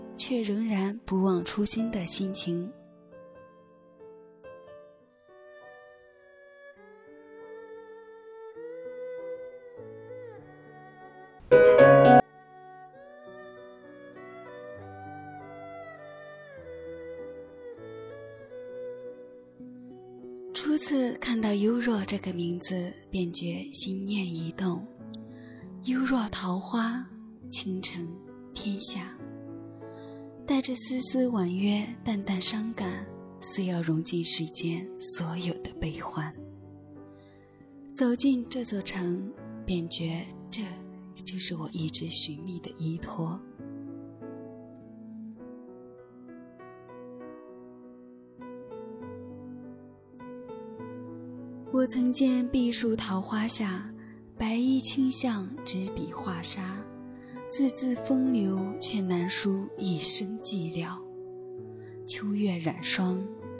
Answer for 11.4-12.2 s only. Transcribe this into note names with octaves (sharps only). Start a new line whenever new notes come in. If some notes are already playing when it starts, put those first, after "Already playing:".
G#3 B4
C#3 C#5
B3